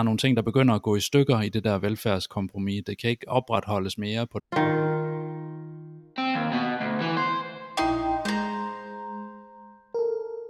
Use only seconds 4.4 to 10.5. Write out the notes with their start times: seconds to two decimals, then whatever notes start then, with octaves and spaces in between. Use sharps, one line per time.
4.52 D#3 F4
6.18 C4
6.35 D#2
6.52 B2
6.80 D2
7.01 E3
7.17 C5
7.77 A#1 D#4 E4 G5 C6
8.25 G#3 C5 A#5
9.94 A4 A#4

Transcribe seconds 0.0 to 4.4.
nogle ting, der begynder at gå i stykker i det der velfærdskompromis. Det kan ikke opretholdes mere på